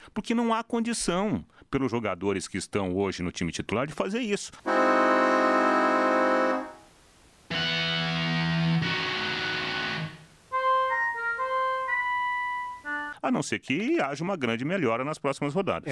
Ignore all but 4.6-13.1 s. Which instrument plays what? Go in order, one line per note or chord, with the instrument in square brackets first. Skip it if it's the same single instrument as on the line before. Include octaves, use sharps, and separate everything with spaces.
[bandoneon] G#3 C4 D#4 E4 F#4 C5
[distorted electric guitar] E3 F#5
D#3 F#4
[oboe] C5
A#5
A#4
C5
B5
D4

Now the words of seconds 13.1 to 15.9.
a não ser que haja uma grande melhora nas próximas rodadas.